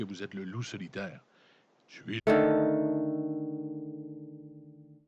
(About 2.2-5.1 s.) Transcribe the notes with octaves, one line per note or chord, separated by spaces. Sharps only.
D3 D#3 A3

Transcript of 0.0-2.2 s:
vous êtes le loup solitaire, je suis